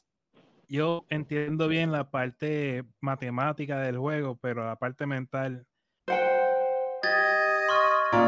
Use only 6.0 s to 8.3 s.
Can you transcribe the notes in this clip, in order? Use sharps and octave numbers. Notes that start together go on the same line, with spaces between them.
C5 F#5 G5
G4 D#5 G#6 A6
C6 C#6 F6
A#2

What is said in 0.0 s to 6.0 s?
yo entiendo bien la parte matemática del juego, pero la parte mental